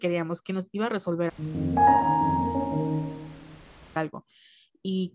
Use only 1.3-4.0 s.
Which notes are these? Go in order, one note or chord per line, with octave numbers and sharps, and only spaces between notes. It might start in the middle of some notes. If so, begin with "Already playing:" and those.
D#3
F2
A#3
G#5
C#4 A#5
D#3
F2
A#3
C#4
D#3